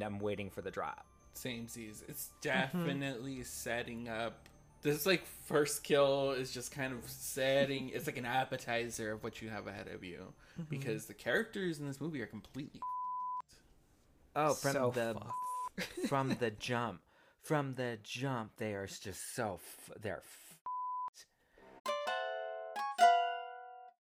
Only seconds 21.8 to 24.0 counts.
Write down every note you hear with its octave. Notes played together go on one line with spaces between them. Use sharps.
D5 C6
A4 C5 E5 F#5
G#5 C#6
B4 F5 F#5